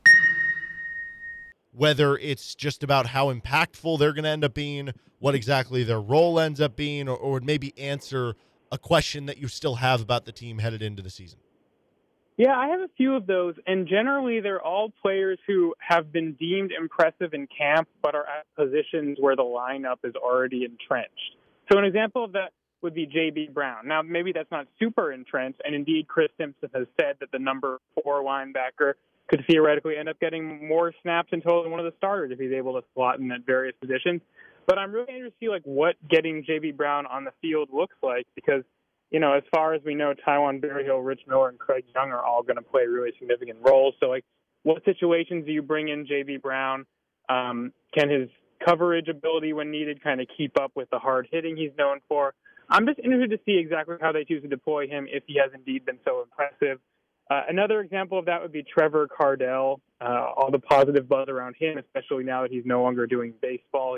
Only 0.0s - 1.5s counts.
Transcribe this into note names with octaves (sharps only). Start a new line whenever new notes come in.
A#6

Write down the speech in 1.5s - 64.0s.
Whether it's just about how impactful they're going to end up being, what exactly their role ends up being, or, or maybe answer a question that you still have about the team headed into the season. Yeah, I have a few of those, and generally they're all players who have been deemed impressive in camp, but are at positions where the lineup is already entrenched. So an example of that would be J.B. Brown. Now, maybe that's not super entrenched, and indeed Chris Simpson has said that the number four linebacker could theoretically end up getting more snaps in total than one of the starters if he's able to slot in at various positions. But I'm really interested to see like what getting J.B. Brown on the field looks like because you know, as far as we know, Taiwan Berryhill, Rich Miller, and Craig Young are all going to play really significant roles. So, like, what situations do you bring in J.B. Brown? Um, can his coverage ability, when needed, kind of keep up with the hard hitting he's known for? I'm just interested to see exactly how they choose to deploy him if he has indeed been so impressive. Uh, another example of that would be Trevor Kardell. Uh, all the positive buzz around him, especially now that he's no longer doing baseball.